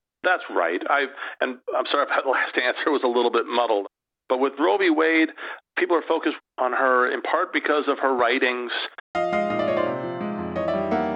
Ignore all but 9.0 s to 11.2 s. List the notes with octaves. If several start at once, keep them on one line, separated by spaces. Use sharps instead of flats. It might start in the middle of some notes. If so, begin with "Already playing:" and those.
F3 D#5 F5
G#3 D#5 F5
A#2 D#5 F5
D5 E5
A#2 C#5 D#5
C5 D5
C3
F3
G#3
F2
E3 C#5 D#5
D5 E5
G3
A#3 E5 F#5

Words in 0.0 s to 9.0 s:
That's right. I and I'm sorry if that last answer was a little bit muddled. But with Roe v. Wade, people are focused on her in part because of her writings.